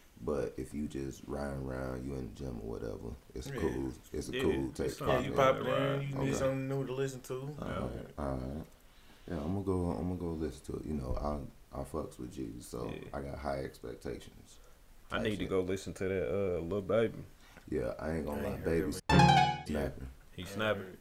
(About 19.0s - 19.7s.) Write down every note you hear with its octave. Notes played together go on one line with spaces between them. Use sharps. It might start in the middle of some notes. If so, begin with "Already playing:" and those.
D#2 C#3 F3 A5
G#5
G5
F#5 G#5